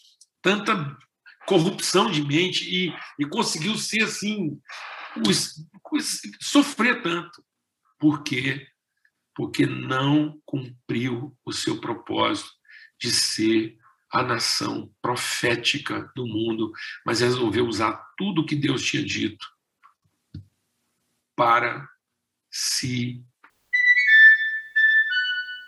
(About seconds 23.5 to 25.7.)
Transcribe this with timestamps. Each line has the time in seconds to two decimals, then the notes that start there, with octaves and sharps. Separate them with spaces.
23.73 B6
23.84 B6
23.96 C#7
24.06 A6
24.75 A6
24.87 A6
25.09 F#6